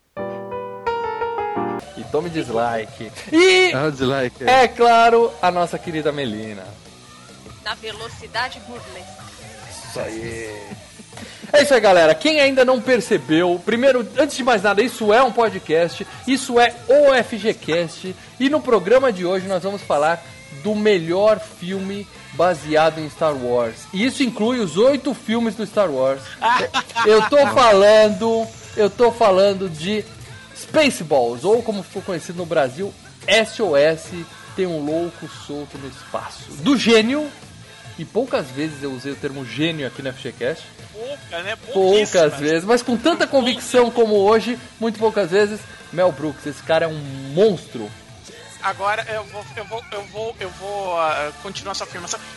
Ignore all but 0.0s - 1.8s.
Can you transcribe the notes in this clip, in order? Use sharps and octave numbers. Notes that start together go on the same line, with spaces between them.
A#2 G3 B3 D5
B4
A#4
A4
A#4
G#4
A#2 G3 A#3 D4 F4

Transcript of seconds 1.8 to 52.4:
E tome dislike. E, Ah, dislike. é claro, a nossa querida Melina. Na velocidade burlesca. Isso aí. É isso aí, galera. Quem ainda não percebeu, primeiro, antes de mais nada, isso é um podcast, isso é o FGCast, e no programa de hoje nós vamos falar do melhor filme baseado em Star Wars. E isso inclui os oito filmes do Star Wars. Eu tô falando, eu tô falando de Spaceballs, ou como ficou conhecido no Brasil, SOS, tem um louco solto no espaço. Do gênio, e poucas vezes eu usei o termo gênio aqui no FGCast. Pouca, né? Poucas vezes, mas com tanta convicção como hoje, muito poucas vezes. Mel Brooks, esse cara é um monstro. Agora eu vou, eu vou, eu vou, eu vou ah, continuar essa afirmação.